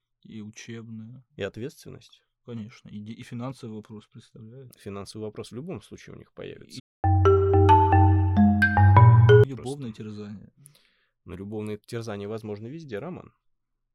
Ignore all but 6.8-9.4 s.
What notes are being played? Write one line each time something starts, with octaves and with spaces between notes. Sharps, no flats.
F#2
G4
F#2
A5
F#2
G#3
G6
G2
A#2
G#4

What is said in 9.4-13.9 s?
И любовные просто. терзания. Но любовные терзания возможны везде, Роман.